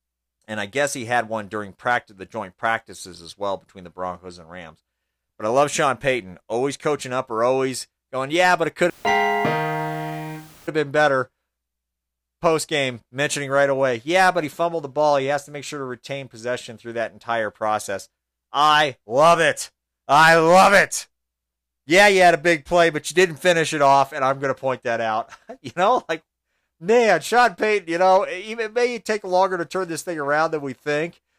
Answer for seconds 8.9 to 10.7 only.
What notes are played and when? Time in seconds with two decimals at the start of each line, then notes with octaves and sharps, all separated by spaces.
9.05 G#3 F5 G5 A#5 B6
9.45 D#3 D#4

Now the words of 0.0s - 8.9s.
And I guess he had one during practice, the joint practices as well between the Broncos and Rams. But I love Sean Payton, always coaching up or always going, yeah, but it could